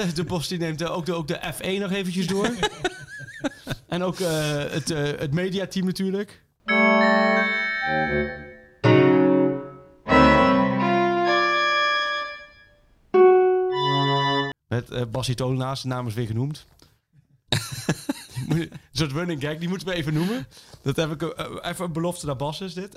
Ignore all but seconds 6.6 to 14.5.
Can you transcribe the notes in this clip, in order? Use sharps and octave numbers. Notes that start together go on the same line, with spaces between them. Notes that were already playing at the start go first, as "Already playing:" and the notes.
G3 A3 E6 G#6 C#7
A6 A#6
G6
D#2 G5
D2
C#3 F#3 D#4
D2 D#3 C4 B4 C#5 E5
C3 G3
F4
D5 G#6
F#4
C#3 B5 A6